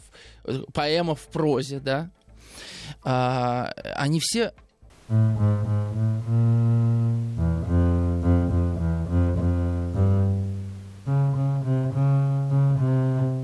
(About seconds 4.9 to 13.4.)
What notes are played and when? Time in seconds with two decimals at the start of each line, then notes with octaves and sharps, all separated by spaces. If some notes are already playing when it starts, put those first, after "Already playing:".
5.09 A2
5.38 G#2
5.66 G#2
5.94 A2
6.23 A#2
7.37 E2
7.65 F2
8.22 F2
8.51 F2
8.79 E2
9.08 F2
9.37 F2
9.94 G2
11.07 C#3
11.36 C#3
11.64 C3
11.93 C#3
12.50 C#3
12.78 C3